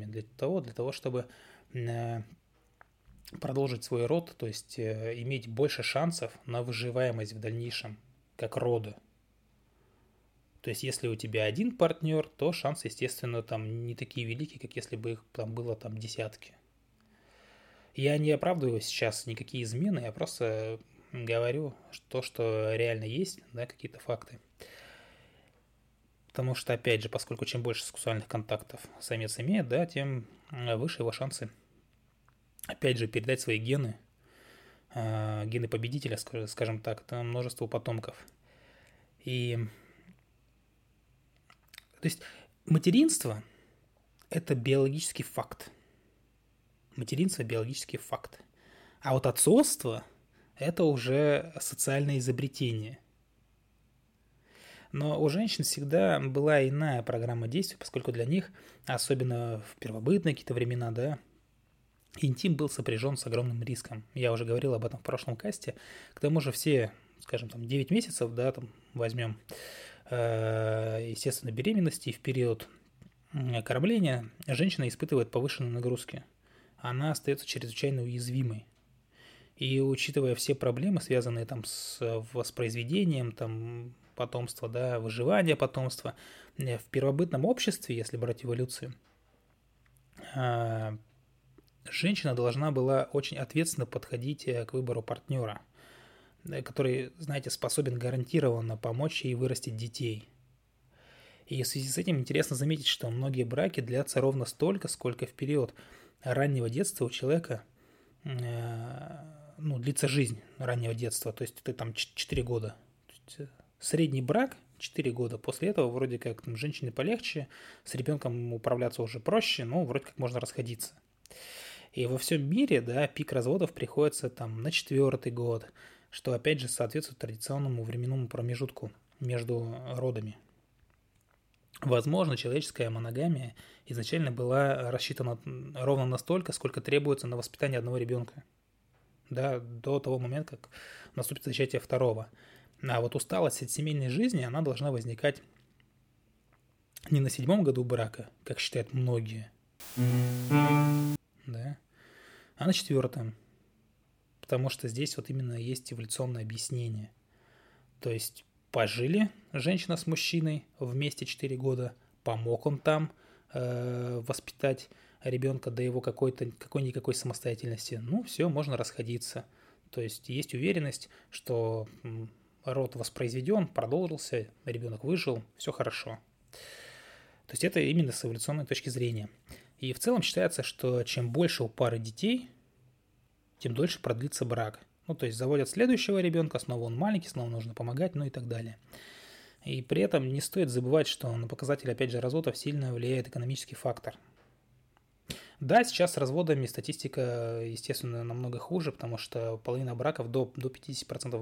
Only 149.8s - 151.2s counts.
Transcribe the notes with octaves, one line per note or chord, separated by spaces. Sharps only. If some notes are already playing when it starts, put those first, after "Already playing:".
B2
D3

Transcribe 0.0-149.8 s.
для того, для того, чтобы э, продолжить свой род, то есть э, иметь больше шансов на выживаемость в дальнейшем, как рода. То есть, если у тебя один партнер, то шансы, естественно, там не такие великие, как если бы их там было там десятки. Я не оправдываю сейчас никакие измены, я просто говорю то, что реально есть, да, какие-то факты. Потому что, опять же, поскольку чем больше сексуальных контактов самец имеет, да, тем э, выше его шансы, опять же, передать свои гены, э, гены победителя, скажем так, это множество потомков. И, то есть, материнство– это биологический факт. Материнство– биологический факт. А вот отцовство– это уже социальное изобретение. Но у женщин всегда была иная программа действий, поскольку для них, особенно в первобытные какие-то времена, да, интим был сопряжен с огромным риском. Я уже говорил об этом в прошлом касте. К тому же все, скажем, там 9 месяцев, да, там возьмем, э, естественно, беременности и в период кормления женщина испытывает повышенные нагрузки. Она остается чрезвычайно уязвимой. И учитывая все проблемы, связанные там с воспроизведением там, потомства, да, выживания потомства, э, в первобытном обществе, если брать эволюцию, а, женщина должна была очень ответственно подходить э, к выбору партнера, э, который, знаете, способен гарантированно помочь ей вырастить детей. И в связи с этим интересно заметить, что многие браки длятся ровно столько, сколько в период раннего детства у человека ну, длится жизнь раннего детства, то есть это там 4 года. Э, средний брак 4 года. После этого вроде как там, женщине полегче, с ребенком управляться уже проще, но вроде как можно расходиться. И во всем мире, да, пик разводов приходится там на четвертый год, что опять же соответствует традиционному временному промежутку между родами. Возможно, человеческая моногамия изначально была рассчитана ровно настолько, сколько требуется на воспитание одного ребенка да, до того момента, как наступит зачатие второго. А вот усталость от семейной жизни, она должна возникать не на седьмом году брака, как считают многие,